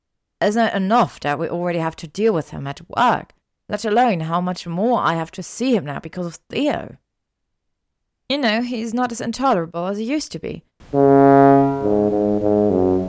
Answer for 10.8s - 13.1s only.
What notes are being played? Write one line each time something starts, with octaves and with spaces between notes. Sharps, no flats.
C#3
G#2
G#2
G#2
F#2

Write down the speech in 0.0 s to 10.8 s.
Isn't it enough that we already have to deal with him at work, let alone how much more I have to see him now because of Theo? You know, he's not as intolerable as he used to be.